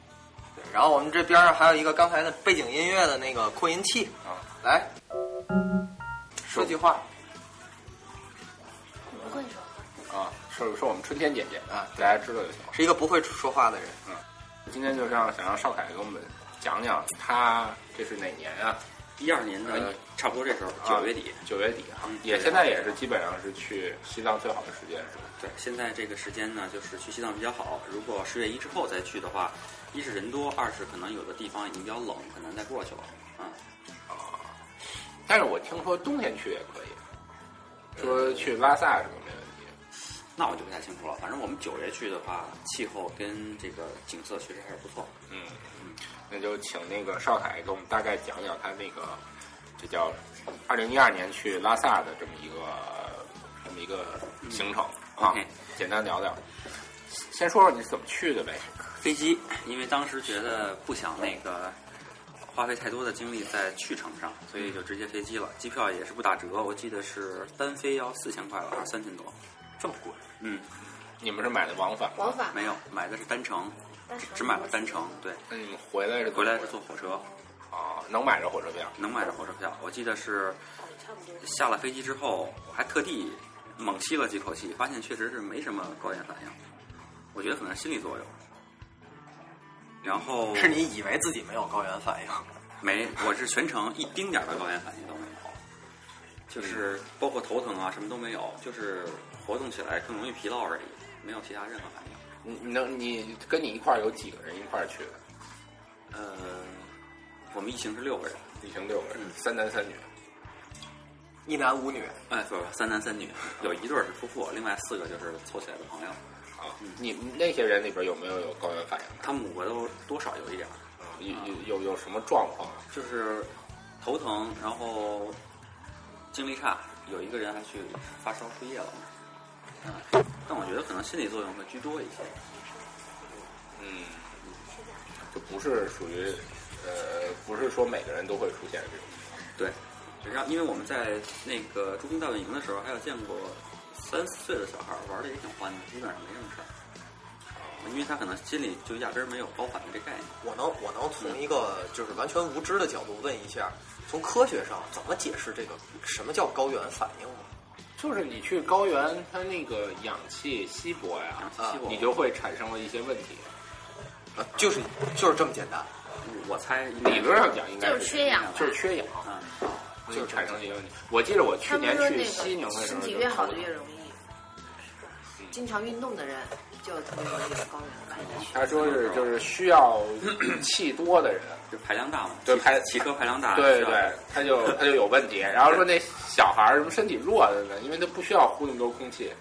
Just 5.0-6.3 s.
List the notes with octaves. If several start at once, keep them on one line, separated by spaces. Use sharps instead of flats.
F#4 C5 D5 E5
C2 F#3 G3 D#5 G#5 F6
C2 A#5 F6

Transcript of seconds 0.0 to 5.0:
对，然后我们这边上还有一个刚才的背景音乐的那个扩音器。啊，来